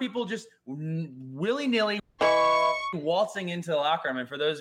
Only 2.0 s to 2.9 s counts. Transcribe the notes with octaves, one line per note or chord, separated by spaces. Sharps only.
E3 E4 D#5 C#6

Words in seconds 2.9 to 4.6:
waltzing into the locker room? And for those